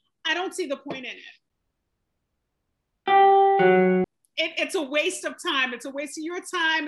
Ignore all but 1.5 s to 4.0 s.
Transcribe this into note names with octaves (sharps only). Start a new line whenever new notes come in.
G4
F#3